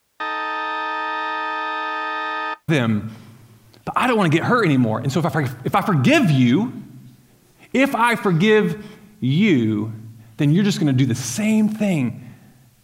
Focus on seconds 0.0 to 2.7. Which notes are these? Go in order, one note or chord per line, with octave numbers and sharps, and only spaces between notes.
D#4 A4 D#5 G5 A5 A#5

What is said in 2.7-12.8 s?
them, but I don't want to get hurt anymore. And so, if I, if I forgive you, if I forgive you, then you're just going to do the same thing